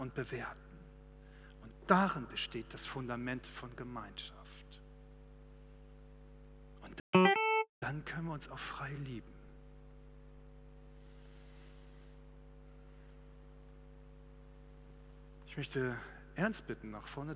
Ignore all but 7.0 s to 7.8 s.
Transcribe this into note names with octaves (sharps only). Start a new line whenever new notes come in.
F#3
G4
A4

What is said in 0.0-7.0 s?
und bewerten. Und darin besteht das Fundament von Gemeinschaft. Und